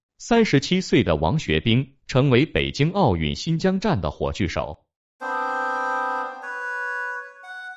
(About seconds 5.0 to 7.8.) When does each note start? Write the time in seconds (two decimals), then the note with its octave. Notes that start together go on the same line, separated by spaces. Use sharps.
5.21 B3 C4 D4 C5
6.43 B4 C#5
7.43 F#5